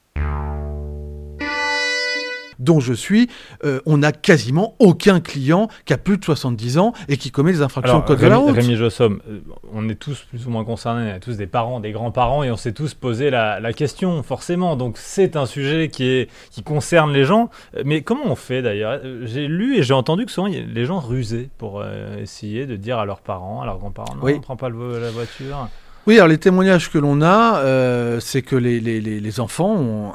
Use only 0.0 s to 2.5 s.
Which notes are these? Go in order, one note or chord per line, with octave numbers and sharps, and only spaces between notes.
D2
D4 B4